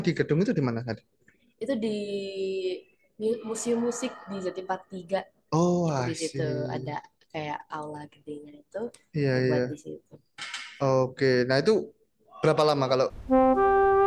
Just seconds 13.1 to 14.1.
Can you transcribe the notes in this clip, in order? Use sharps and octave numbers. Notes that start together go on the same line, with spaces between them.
C4
G4